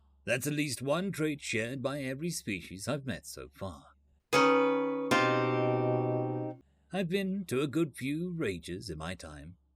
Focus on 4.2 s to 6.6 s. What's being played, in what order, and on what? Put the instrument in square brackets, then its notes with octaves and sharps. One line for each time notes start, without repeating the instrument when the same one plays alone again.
[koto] D#3 C#4 G#4 [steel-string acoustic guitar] B4
[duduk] B2 [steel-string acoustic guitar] C4 D#4 G4 [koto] F4